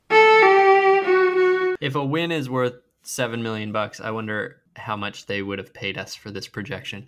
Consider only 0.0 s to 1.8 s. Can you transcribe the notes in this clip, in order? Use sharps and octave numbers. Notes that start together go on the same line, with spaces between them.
A4
G4
F#4
F#4